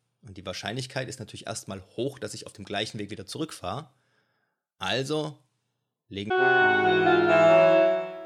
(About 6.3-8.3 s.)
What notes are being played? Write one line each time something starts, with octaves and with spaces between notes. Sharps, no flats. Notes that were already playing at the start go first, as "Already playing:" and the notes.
Already playing: F#4
C3
G#2
E3
G#2 F4
E3 E4
F#3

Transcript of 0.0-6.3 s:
Und die Wahrscheinlichkeit ist natürlich erstmal hoch, dass ich auf dem gleichen Weg wieder zurückfahre. Also legen